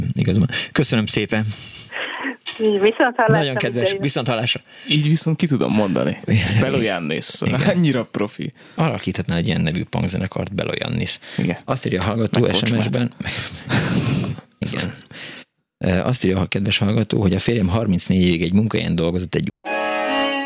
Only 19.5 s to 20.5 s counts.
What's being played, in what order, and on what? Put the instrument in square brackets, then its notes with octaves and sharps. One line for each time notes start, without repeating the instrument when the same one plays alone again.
[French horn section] F#3 A3 D#4 [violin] G#5
[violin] C#4 F7